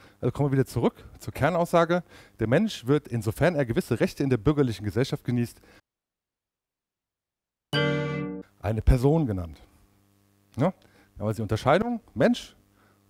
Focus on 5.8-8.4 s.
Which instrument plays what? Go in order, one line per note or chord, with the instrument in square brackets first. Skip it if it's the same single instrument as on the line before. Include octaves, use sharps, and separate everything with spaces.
[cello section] E2 F#3 D4 [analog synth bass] D3 [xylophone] A#4 G6 F#7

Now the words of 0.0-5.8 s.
Also kommen wir wieder zurück zur Kernaussage. Der Mensch wird, insofern er gewisse Rechte in der bürgerlichen Gesellschaft genießt,